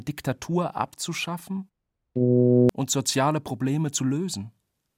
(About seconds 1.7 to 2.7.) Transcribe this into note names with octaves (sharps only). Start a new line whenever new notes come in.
B2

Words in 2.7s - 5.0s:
und soziale Probleme zu lösen.